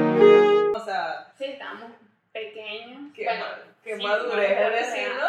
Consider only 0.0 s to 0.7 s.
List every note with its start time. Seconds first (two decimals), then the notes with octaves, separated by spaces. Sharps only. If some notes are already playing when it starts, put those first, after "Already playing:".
Already playing: D#3 F#3 A#3 D#4
0.18 G#4